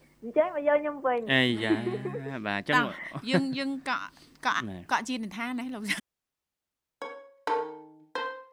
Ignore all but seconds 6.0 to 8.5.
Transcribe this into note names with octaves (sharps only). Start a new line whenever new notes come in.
C#5
D#3 A4
C5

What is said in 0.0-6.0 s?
អញ្ចឹងមកយកខ្ញុំវិញអីយ៉ាបាទអញ្ចឹតោងះយើងយើងកក់កក់ណែកក់ជានិធានណាលោក